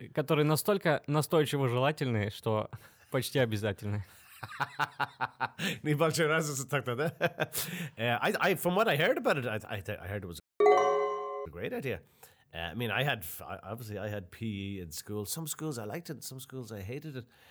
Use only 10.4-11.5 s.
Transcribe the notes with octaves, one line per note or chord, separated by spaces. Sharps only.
G#4
F#5
C#5
C6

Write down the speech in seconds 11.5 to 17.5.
a great idea. Uh, I mean, I had obviously I had PE in school. Some schools I liked it, some schools I hated it.